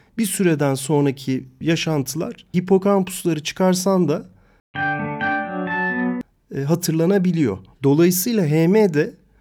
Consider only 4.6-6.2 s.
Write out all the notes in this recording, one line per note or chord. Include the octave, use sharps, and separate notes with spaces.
D3 G5
A3
D4 G5
F#3
F#3 A5
B3